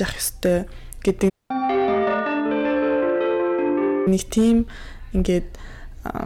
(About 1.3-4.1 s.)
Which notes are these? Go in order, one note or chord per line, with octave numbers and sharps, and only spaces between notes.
C4 G5
G4 F5
A3 D#5
A3 D5
D4 D5
A4
C5
D4 D5
C5
A4
F4
A4
F4
D4
G4